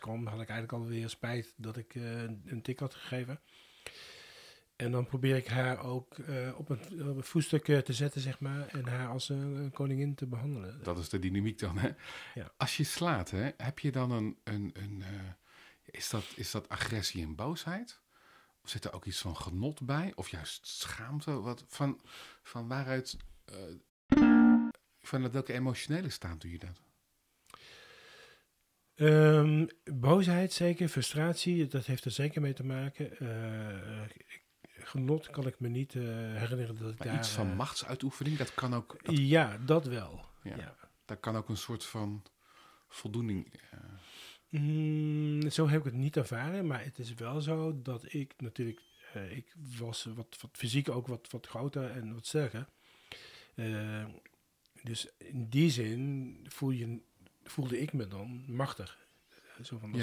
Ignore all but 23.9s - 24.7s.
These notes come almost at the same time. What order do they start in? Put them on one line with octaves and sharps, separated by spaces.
C4 D4 A#3